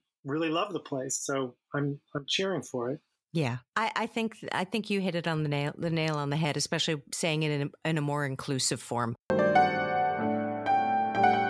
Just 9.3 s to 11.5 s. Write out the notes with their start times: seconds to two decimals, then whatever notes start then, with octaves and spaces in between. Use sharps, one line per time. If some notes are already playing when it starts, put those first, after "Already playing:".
Already playing: G2 D#3 F#3 A3 C5
9.39 D5
9.55 F#5
10.18 A2 A3 D4
10.66 G5
11.14 A2 G3 D4 G5
11.23 F#5
11.33 G5